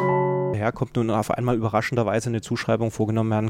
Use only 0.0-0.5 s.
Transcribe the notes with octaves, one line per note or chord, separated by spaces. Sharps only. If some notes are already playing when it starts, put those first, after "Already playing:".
Already playing: C#3 F#3 C#4 B5
A5